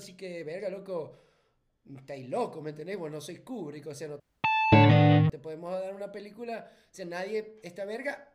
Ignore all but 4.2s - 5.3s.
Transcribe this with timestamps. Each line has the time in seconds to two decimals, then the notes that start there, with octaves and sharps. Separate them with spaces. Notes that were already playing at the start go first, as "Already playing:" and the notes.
4.45 A5
4.72 A2 D3 G3 C#5
4.89 D#3 B3 D4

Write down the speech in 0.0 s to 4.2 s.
así que, verga, loco, estáis loco, ¿me entendés? Vos no sois Kubrick, o sea, no